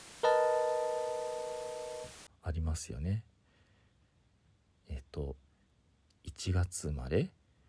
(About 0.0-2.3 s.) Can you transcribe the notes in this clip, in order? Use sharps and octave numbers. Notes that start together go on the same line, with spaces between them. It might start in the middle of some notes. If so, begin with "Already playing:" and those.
A#4 B4 D#5 A5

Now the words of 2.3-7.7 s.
ありますよね。えっと 1月まれ